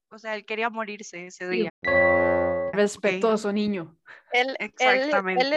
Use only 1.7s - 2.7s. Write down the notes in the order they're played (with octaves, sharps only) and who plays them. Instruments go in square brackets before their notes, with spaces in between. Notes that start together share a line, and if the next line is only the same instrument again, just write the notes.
[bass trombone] F2 [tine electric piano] C#5 B6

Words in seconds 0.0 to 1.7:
O sea, él quería morirse ese día.